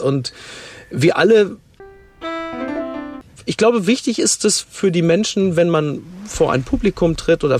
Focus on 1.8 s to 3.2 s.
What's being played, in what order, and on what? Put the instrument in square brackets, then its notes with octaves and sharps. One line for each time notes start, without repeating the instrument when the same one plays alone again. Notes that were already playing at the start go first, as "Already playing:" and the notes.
Already playing: [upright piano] G4
[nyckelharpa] E4
[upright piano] B3
C4
D4
[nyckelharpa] C4 [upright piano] E4
[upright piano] D4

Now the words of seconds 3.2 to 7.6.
ich glaube, wichtig ist es für die Menschen, wenn man vor ein Publikum tritt oder